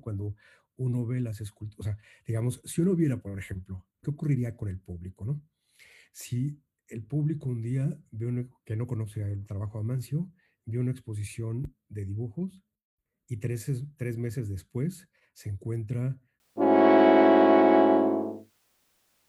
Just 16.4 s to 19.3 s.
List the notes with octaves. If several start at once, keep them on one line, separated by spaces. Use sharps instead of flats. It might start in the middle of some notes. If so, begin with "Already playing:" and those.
G#2 A3 C#4 E4 F#4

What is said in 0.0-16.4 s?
Cuando uno ve las esculturas, digamos, si uno viera, por ejemplo, ¿qué ocurriría con el público, ¿no? Si el público un día ve uno que no conoce el trabajo de Amancio vio una exposición de dibujos y tres, tres meses después se encuentra